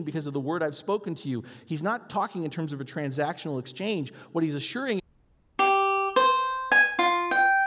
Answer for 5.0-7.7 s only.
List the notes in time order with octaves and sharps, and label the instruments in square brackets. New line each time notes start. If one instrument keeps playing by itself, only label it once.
[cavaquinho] G4
C5
G#5
F4
G5